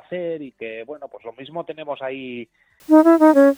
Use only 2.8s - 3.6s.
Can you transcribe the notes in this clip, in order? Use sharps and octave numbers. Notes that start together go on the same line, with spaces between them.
D#4
E4
D#4
C#4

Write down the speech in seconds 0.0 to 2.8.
hacer y que, bueno, pues lo mismo tenemos ahí